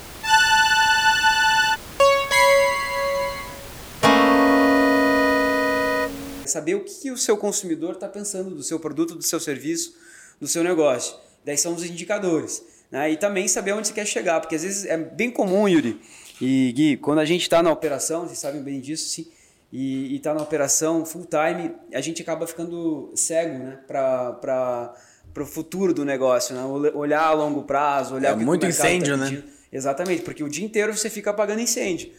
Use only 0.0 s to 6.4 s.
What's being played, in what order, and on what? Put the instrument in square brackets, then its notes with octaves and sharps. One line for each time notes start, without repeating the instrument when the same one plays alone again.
[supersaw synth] A5 F#6
[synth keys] C#5
C#5 B5 C7
[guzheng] A3 A#3 C#4 [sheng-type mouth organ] B4 D#5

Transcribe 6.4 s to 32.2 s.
Saber o que, o seu consumidor está pensando do seu produto, do seu serviço, do seu negócio. Daí são os indicadores. Né? E também saber onde você quer chegar, porque às vezes é bem comum, Yuri e Gui, quando a gente está na operação, vocês sabem bem disso, sim, e está na operação full time, a gente acaba ficando cego né? para o futuro do negócio, né? Ol- olhar a longo prazo, olhar É o que muito o tá incêndio, né? Exatamente, porque o dia inteiro você fica apagando incêndio.